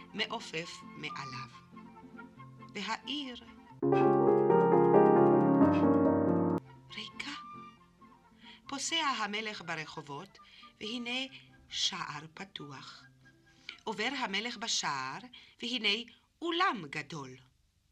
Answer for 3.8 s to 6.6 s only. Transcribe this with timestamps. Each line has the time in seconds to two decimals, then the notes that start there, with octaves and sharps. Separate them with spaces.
3.82 C#3 F4
3.92 G4
4.01 C#4 F4
4.05 G#3
4.20 A#4
4.27 C#3 F4 G#4
4.49 F3 G4 A#4
4.62 G4
4.72 C#3 F4 G#4
4.93 G#3 D#4 G4
5.16 C#3 C#4 F4
5.31 D#4
5.38 F3
5.46 C#4
5.61 G2 D#4
5.83 A#3 C#4
6.04 G2 D#4
6.27 F3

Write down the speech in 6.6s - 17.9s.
ריקה. פוסע המלך ברחובות, והנה שער פתוח. עובר המלך בשער, והנה אולם גדול.